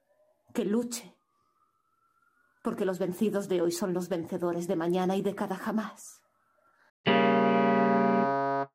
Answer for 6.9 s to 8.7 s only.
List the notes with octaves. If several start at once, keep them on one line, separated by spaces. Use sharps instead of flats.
C#3 G3 A#3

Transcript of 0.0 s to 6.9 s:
que luche. Porque los vencidos de hoy son los vencedores de mañana y de cada jamás.